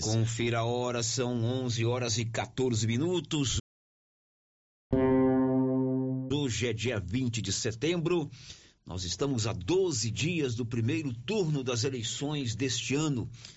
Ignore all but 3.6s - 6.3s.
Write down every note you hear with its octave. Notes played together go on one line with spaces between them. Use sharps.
C3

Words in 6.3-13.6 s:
Hoje é dia 20 de setembro. Nós estamos a 12 dias do primeiro turno das eleições deste ano.